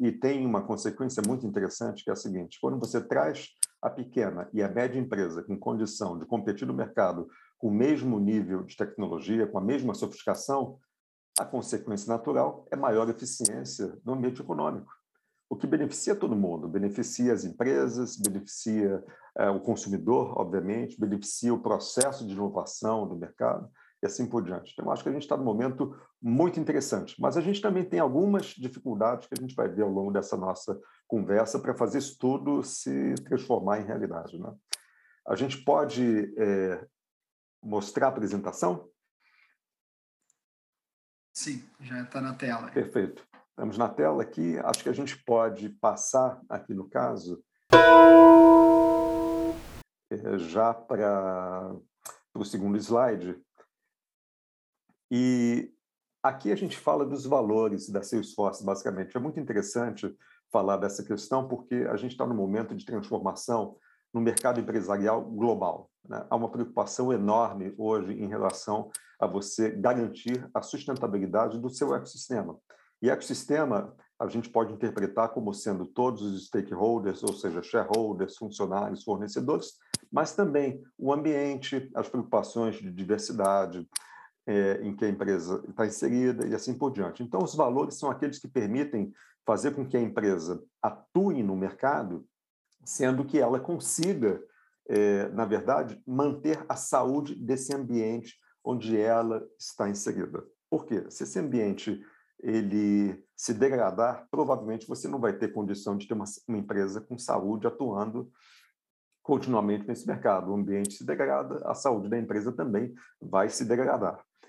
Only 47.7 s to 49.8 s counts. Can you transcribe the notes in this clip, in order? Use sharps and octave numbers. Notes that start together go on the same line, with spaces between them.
E4 A#4 B4